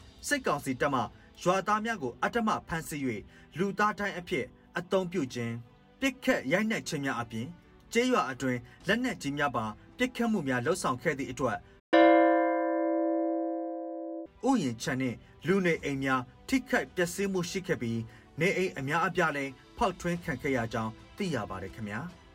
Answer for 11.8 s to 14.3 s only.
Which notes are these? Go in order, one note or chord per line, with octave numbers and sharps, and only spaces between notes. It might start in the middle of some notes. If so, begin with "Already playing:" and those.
E4 C5 D5 F5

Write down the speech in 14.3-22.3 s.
ဥယျာဉ်ချန်နှင့်လူနေအိမ်များထိခိုက်ပျက်စီးမှုရှိခဲ့ပြီးနေအိမ်အများအပြားလည်းဖောက်ထွင်းခံခဲ့ရကြောင်းသိရပါတယ်ခင်ဗျာ။